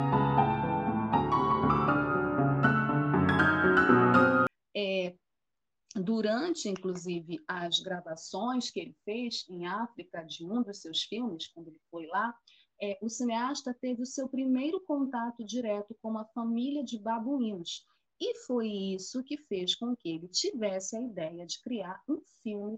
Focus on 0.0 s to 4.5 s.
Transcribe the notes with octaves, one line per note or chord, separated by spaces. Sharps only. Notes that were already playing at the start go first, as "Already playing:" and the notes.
Already playing: C#3 B3 G#5 A#5
C#2 A5 B5
A2 G5 A5
E3
A2
D2 G#5 A#5
B5 C#6
C3
B5 C#6
D2
D6 E6
D4 D#6 F6
F#3
C#3
A3 E6 F#6
D3
F#2
G#6
D#4 F6 G6
F#3
E6 F#6
B2
C4 D#6 F6